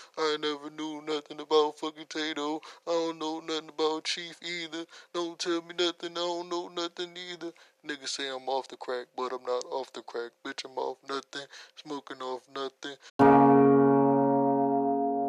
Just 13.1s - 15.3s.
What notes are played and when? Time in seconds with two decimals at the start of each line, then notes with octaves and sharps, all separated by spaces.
13.19 C#3 A#3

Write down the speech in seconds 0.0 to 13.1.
I never knew nothing about fucking Tato. I don't know nothing about Chief either. Don't tell me nothing, I don't know nothing either. Niggas say I'm off the crack, but I'm not off the crack. Bitch, I'm off nothing, smoking off nothing.